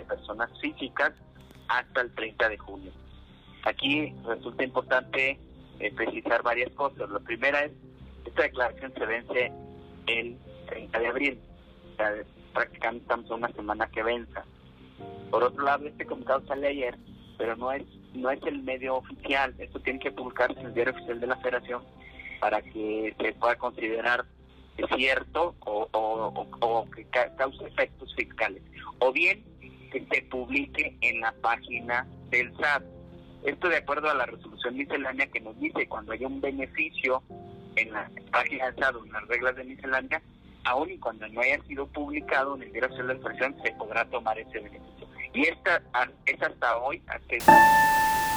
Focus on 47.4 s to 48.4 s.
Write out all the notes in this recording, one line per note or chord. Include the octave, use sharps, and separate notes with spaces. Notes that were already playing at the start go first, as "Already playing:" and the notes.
A5